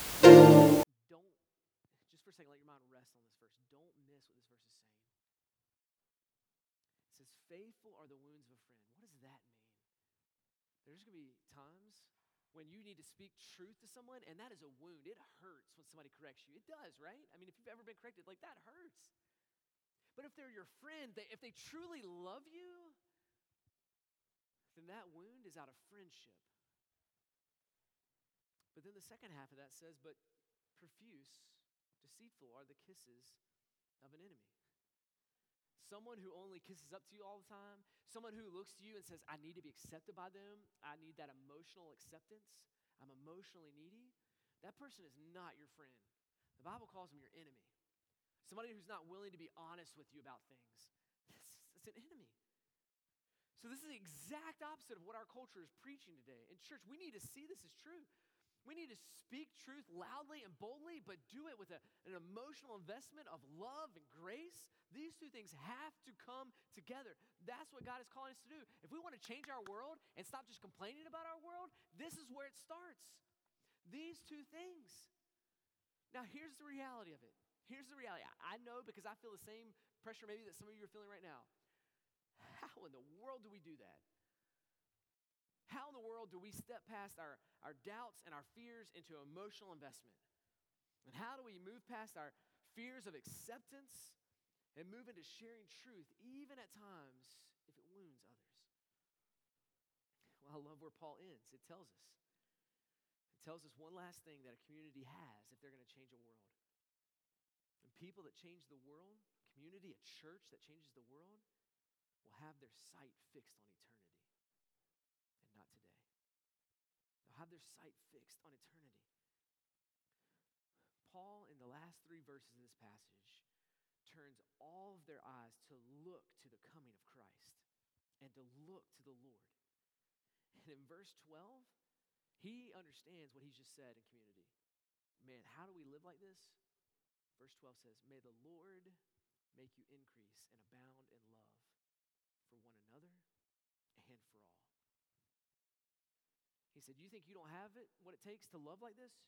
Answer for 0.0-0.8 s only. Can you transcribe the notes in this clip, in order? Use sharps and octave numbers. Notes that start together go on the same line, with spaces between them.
A2 D#3 D4 F4 A#4 C5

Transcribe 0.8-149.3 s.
don't, just for a second, let your mind rest on this verse. Don't miss what this verse is saying. It says, Faithful are the wounds of a friend. What does that mean? There's going to be times when you need to speak truth to someone, and that is a wound. It hurts when somebody corrects you. It does, right? I mean, if you've ever been corrected, like that hurts. But if they're your friend, they, if they truly love you, then that wound is out of friendship. But then the second half of that says, But profuse, deceitful are the kisses of an enemy. Someone who only kisses up to you all the time, someone who looks to you and says, I need to be accepted by them, I need that emotional acceptance, I'm emotionally needy. That person is not your friend. The Bible calls him your enemy. Somebody who's not willing to be honest with you about things. It's an enemy. So, this is the exact opposite of what our culture is preaching today. In church, we need to see this as true. We need to speak truth loudly and boldly, but do it with a, an emotional investment of love and grace. These two things have to come together. That's what God is calling us to do. If we want to change our world and stop just complaining about our world, this is where it starts. These two things. Now, here's the reality of it. Here's the reality. I know because I feel the same pressure maybe that some of you are feeling right now. How in the world do we do that? How in the world do we step past our, our doubts and our fears into emotional investment? And how do we move past our fears of acceptance and move into sharing truth, even at times if it wounds others? Well, I love where Paul ends. It tells us. It tells us one last thing that a community has if they're going to change a world. And people that change the world, community, a church that changes the world, will have their sight fixed on eternity. Have their sight fixed on eternity. Paul, in the last three verses of this passage, turns all of their eyes to look to the coming of Christ and to look to the Lord. And in verse 12, he understands what he's just said in community. Man, how do we live like this? Verse 12 says, May the Lord make you increase and abound in love for one another and for all. He said, You think you don't have it, what it takes to love like this?